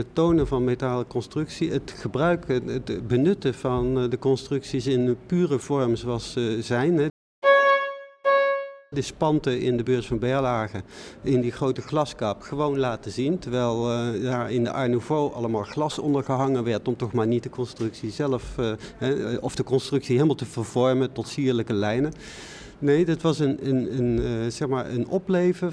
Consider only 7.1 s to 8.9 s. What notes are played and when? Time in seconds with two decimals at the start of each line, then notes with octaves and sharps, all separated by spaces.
7.44 C#5
8.25 C#5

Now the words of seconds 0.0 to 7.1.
het tonen van metalen constructie, het gebruiken, het benutten van de constructies in de pure vorm zoals ze zijn. Hè.